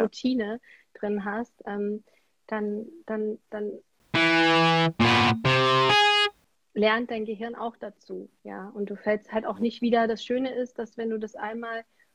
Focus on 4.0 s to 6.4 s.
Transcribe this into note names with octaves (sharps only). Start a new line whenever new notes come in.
E3
A#2 B3
C3
G#4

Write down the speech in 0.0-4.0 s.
Routine drin hast, ähm, dann, dann, dann